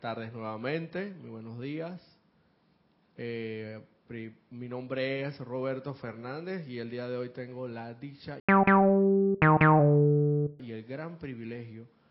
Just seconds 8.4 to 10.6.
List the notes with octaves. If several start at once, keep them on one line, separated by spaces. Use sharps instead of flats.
G3
G3
D#3
D#3
D3